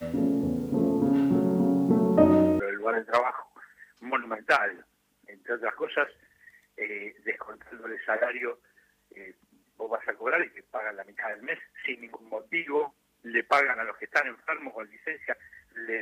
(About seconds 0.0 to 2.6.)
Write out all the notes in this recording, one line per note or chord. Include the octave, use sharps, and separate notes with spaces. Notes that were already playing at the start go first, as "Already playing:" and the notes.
Already playing: E2 D5
C#3 F3 A3
E2
C#3 F3 A3
C#3
F#3 A3
C#3
F#3 A3
F#2 D#4 D#5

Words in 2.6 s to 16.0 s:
del lugar de trabajo monumental, entre otras cosas, eh, descontando el salario, eh, vos vas a cobrar y te pagan la mitad del mes sin ningún motivo, le pagan a los que están enfermos con licencia, le